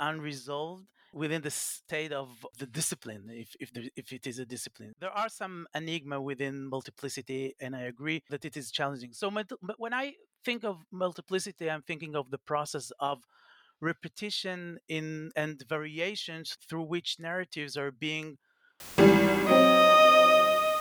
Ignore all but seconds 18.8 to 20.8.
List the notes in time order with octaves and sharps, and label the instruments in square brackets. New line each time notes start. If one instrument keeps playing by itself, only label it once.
[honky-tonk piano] G#1 E3 G3
[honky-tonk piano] F#3 C4 [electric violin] D#5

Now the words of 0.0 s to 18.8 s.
unresolved within the state of the discipline if if, there, if it is a discipline there are some enigma within multiplicity and i agree that it is challenging so when i think of multiplicity i'm thinking of the process of repetition in and variations through which narratives are being